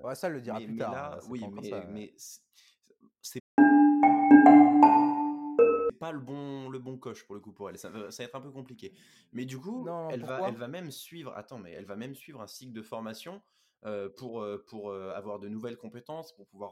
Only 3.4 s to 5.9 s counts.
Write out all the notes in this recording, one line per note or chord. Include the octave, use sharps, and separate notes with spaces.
D4
G5
D4
F#5
A5
A#4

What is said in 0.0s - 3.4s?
ouais, ça, elle le dira plus tard. Hein, oui, mais, mais c'est